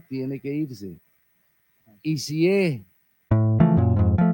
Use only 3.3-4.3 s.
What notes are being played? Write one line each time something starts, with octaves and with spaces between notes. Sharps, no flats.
A2
C#3 E3 F3 A3
F#2 A#2
F2 G#2
F3 A3